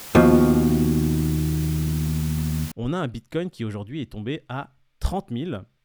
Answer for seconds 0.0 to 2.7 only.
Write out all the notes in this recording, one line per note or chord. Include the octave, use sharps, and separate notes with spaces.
D#2 B2 F3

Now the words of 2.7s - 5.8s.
On a un Bitcoin qui aujourd'hui est tombé à 30 000